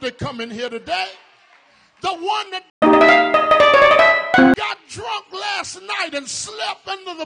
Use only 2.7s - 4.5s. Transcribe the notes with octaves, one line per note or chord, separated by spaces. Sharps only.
A#3 D#4 G4 D#5
D#5
E5
F5
D#5
D#5
D5
C#5
D5
D#5
E5
F#5
C4 F4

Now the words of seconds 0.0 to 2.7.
they come in here today. The one that